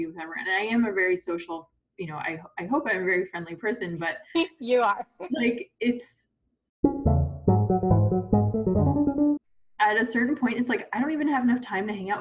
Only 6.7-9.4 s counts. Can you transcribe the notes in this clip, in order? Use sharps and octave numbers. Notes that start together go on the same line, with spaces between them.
C#4
E2 C#3 A3
G#2 F#3
F#3
F#3
G#2 E3
F#3
G#2 G#3
A3
F#3
F#2 D3 G#3
C#4
D4
C#4
D4